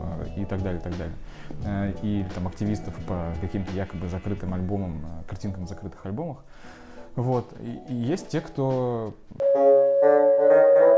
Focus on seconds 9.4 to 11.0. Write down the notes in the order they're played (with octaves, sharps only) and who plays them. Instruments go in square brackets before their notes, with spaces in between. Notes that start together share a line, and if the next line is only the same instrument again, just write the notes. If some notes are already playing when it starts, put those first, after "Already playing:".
Already playing: [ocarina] C#5
[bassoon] C#3
D3
D3
D#3
D#3
E3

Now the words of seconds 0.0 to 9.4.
э, и так далее, и так далее. Э, и там активистов по каким-то якобы закрытым альбомам, э, картинкам закрытых альбомах. Вот. И, и есть те, кто